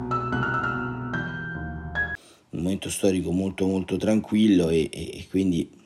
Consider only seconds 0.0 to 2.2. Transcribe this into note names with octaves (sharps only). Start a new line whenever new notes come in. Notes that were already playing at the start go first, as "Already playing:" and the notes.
Already playing: C2 B2
E6
C2 F#6
F6
E6
F6
B2
E3 G6
D#2
G#6